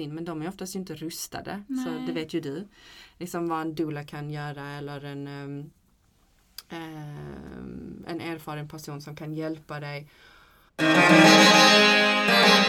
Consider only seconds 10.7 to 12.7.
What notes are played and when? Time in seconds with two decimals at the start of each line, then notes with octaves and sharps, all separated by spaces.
10.79 C3 D#3
10.94 C#3 F3
11.09 D#3 G3
11.24 G#3 C4
11.38 G#3 C4
11.54 G#3 C4
12.28 G3 A#3
12.43 G#3 C4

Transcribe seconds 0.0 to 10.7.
in men de är oftast inte rustade. Så Nej. det vet ju du. Liksom vad en doula kan göra eller en, um, um, en erfaren person som kan hjälpa dig